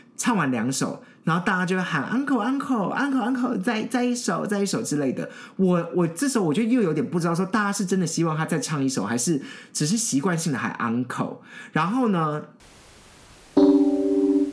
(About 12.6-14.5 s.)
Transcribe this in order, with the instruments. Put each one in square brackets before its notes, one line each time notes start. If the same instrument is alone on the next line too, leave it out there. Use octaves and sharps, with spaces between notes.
[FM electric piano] C#4 D4 G4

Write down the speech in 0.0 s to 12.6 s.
唱完两首。然后大家就会喊 uncle uncle uncle uncle 再再一首再一首之类的。我我这时候我就又有点不知道说大家是真的希望他再唱一首，还是只是习惯性的喊 uncle。然后呢，